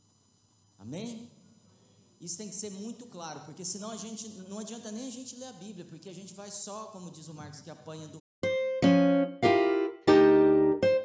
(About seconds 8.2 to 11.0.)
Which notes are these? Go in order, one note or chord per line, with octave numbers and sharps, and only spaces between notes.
C5
F3 C#4
E4 F4 G4 A#4 F5
D2 D#4 G4 A#4 D#5 A5
C5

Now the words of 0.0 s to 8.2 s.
Amém? Isso tem que ser muito claro, porque senão a gente não adianta nem a gente ler a Bíblia, porque a gente vai só, como diz o Marcos, que apanha do